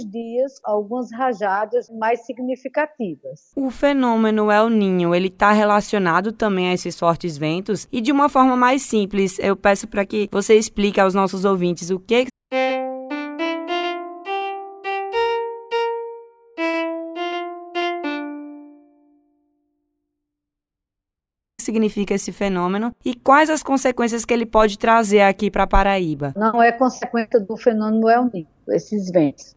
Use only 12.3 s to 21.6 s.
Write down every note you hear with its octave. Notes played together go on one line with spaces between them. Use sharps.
C4
D4
E4
F4
G4
G4
A#4
A#4
E4
F4
F4
D4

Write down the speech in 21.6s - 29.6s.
significa esse fenômeno e quais as consequências que ele pode trazer aqui para a Paraíba. Não é consequência do fenômeno El Ninho esses ventos.